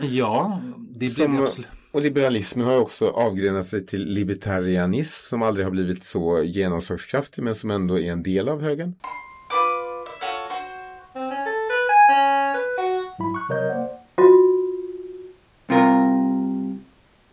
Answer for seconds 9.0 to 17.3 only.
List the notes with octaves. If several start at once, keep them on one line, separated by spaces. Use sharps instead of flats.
C6
F4 G#4 B4 D6
E5
F4 F#4 A4 C#5
F#4 C5
C4
C#4
A4
B4
G#5
C#4
B4
F#4
G#2 F#3 E4 B5
C#6 F#6
C3 F#3 A#4 C#5 D#5 G6
A#3 C5 D5 F#5
F4 F#4 D#5
C2 C3 F4 A#4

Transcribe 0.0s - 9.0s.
Ja, det blev Som, det absolut. och liberalismen har också avgrenat sig till libertarianism som aldrig har blivit så genomslagskraftig men som ändå är en del av högern.